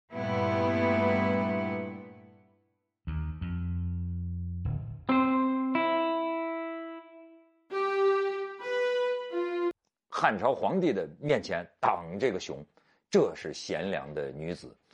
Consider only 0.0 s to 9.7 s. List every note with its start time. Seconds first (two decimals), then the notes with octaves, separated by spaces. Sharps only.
0.12 G2 A#2 G3 A3 B3 E4
3.07 D#2
3.41 F2
4.65 D1
5.09 C4 C5
5.75 E4
7.73 G4
8.62 B4
9.32 F4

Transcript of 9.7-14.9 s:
汉朝皇帝的面前挡这个熊，这是贤良的女子。